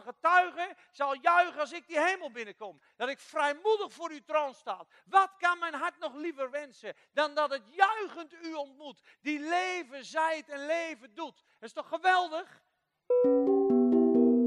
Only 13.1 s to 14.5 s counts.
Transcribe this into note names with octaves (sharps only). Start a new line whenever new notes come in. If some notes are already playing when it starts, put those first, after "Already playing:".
Already playing: B4
C#4
G4
B3
E4 G4
B3 A#4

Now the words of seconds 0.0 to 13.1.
getuigen zal juichen als ik die hemel binnenkom. Dat ik vrijmoedig voor uw troon sta. Wat kan mijn hart nog liever wensen dan dat het juichend u ontmoet, die leven zijt en leven doet. Dat is toch geweldig?